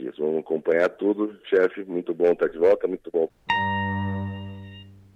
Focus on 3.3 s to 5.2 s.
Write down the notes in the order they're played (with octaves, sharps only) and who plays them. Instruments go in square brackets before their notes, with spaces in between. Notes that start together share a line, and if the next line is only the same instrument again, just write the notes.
[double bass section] G2 [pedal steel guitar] A#5